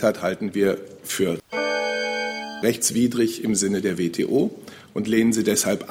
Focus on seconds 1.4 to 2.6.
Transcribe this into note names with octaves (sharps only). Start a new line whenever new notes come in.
A3 D4 B4 G#5 G6 C#7